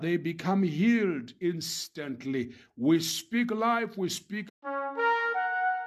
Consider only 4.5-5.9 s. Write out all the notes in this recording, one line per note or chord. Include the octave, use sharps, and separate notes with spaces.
C#4
A#4
F#5